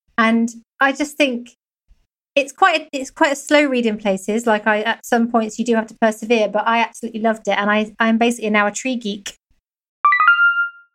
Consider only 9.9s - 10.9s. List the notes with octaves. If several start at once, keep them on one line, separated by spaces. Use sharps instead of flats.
D6
B6
D#6
F6